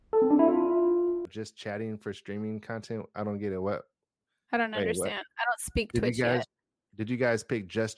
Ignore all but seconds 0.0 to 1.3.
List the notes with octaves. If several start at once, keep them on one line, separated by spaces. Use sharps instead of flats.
A4
C4
D4
E4
F4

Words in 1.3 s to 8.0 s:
just chatting for streaming content. I don't get it. What I don't Wait, what? understand. I don't speak did Twitch you guys yet. did you guys pick just